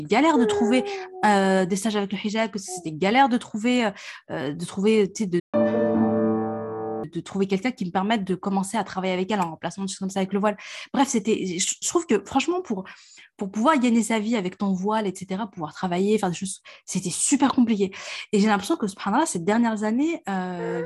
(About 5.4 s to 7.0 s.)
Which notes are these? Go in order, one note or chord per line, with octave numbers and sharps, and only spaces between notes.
A2 D5
A#3
A2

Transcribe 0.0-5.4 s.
galère de trouver euh, des stages avec le hijab, que c'était galère de trouver, de trouver, de,